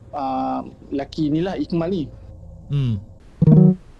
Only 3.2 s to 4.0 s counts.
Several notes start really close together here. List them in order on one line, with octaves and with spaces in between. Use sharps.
E3 D#3 A3 F#3